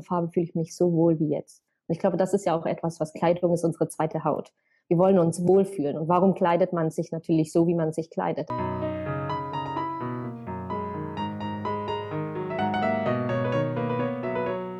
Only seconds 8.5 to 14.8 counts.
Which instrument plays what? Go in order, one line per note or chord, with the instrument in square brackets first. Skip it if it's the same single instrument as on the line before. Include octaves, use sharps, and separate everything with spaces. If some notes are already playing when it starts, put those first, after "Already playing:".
Already playing: [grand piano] B2 D#4 B5
F#2
D#4
C#3
C#3 B5
C#3 A#5
A#5
E4 B5
B2
A#3
F#2
G#3 B5
D#3
G#2 A#5
G#2 A#5
G#3 B5
G#3 A#5
D#3
F#3
E5
G#2 F#5
F#5
A#3 E5
B2 D#5
B2 C#5
B4
D#3 C#5
A#3 B4
B4
B3 C#5
F#3 E5
B4
F#3 C#5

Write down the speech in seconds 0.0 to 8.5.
Farbe fühle ich mich so wohl wie jetzt. Und ich glaube, das ist ja auch etwas, was Kleidung ist, unsere zweite Haut. Wir wollen uns wohlfühlen. Und warum kleidet man sich natürlich so, wie man sich kleidet?